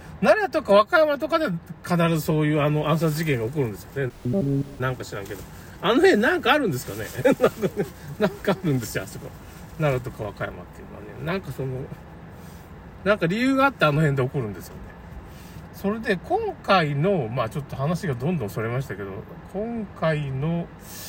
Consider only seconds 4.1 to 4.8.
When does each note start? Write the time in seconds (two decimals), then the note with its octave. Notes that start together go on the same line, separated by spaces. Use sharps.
4.25 B2
4.33 G3
4.42 C#3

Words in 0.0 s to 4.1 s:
奈良とか和歌山とかで必ずそういうあの暗殺事件が起こるんですよね。